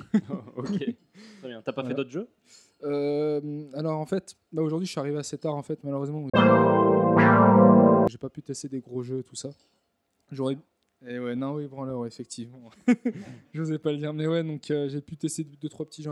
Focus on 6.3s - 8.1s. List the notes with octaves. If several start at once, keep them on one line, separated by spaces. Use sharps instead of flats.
A2 E3 G3 A#3 C5
A2 E3 G3 A#3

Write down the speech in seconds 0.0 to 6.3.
d'accord. ok. Très bien. T'as pas fait Voilà. d'autres jeux? Euh, alors en fait, bah, aujourd'hui je suis arrivé assez tard en fait, malheureusement, donc